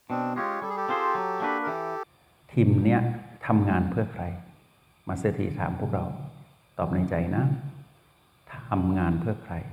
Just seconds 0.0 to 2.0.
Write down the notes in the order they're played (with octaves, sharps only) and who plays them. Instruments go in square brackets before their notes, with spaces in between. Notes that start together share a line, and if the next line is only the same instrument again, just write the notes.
[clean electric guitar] B2 [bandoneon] C4 D4
[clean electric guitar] G#3 C#4 [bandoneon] F4 G4
[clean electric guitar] G3 [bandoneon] A4
[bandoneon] G#4
G4 A4
[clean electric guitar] C4 F4 G#4 C5
F#3
A#3 D4 F#4 B4
[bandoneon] A#4
[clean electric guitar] E3 [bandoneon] G4 A4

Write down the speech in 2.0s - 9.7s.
ทีมเนี้ยทำงานเพื่อใครมาเสถีถามพวกเราตอบในใจนะทำงานเพื่อใคร